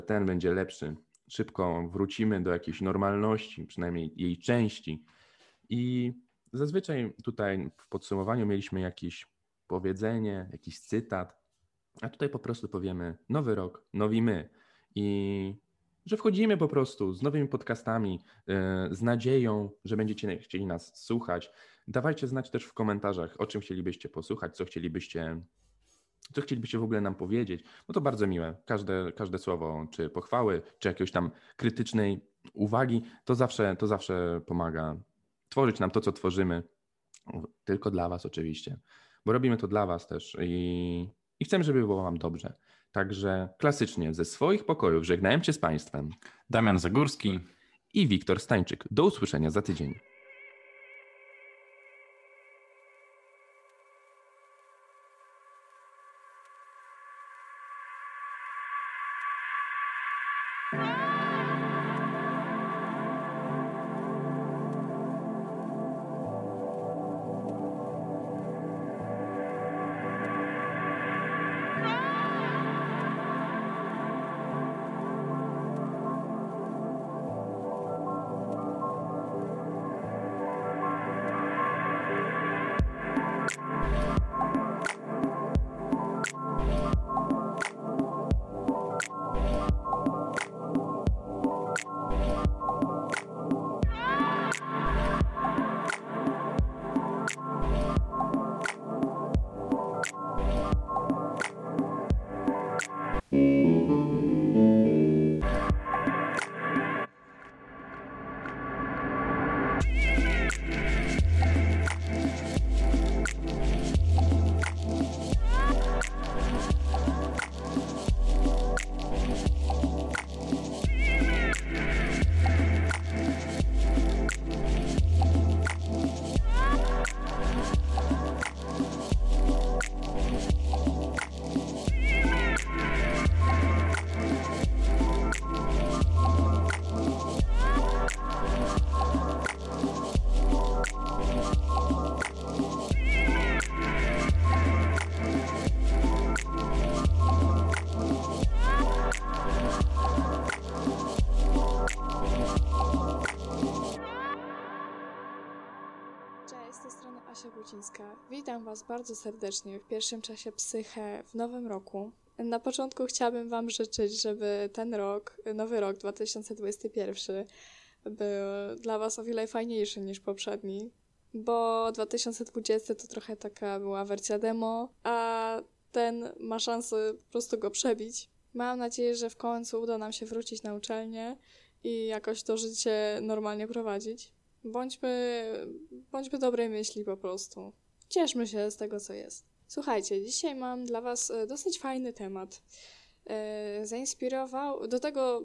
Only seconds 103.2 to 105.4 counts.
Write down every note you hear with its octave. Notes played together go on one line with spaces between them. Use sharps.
C#2
E2
D3
E1
G#1
A2
D#2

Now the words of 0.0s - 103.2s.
ten będzie lepszy. Szybko wrócimy do jakiejś normalności, przynajmniej jej części. I zazwyczaj tutaj w podsumowaniu mieliśmy jakieś powiedzenie, jakiś cytat, a tutaj po prostu powiemy nowy rok, nowi my. I że wchodzimy po prostu z nowymi podcastami, e, z nadzieją, że będziecie chcieli nas słuchać. Dawajcie znać też w komentarzach, o czym chcielibyście posłuchać, co chcielibyście, co chcielibyście w ogóle nam powiedzieć. No to bardzo miłe. Każde, każde słowo, czy pochwały, czy jakiejś tam krytycznej uwagi, to zawsze, to zawsze pomaga tworzyć nam to, co tworzymy. Tylko dla Was oczywiście, bo robimy to dla Was też i, i chcemy, żeby było Wam dobrze. Także klasycznie ze swoich pokojów żegnałem się z Państwem Damian Zagórski. i Wiktor Stańczyk. Do usłyszenia za tydzień.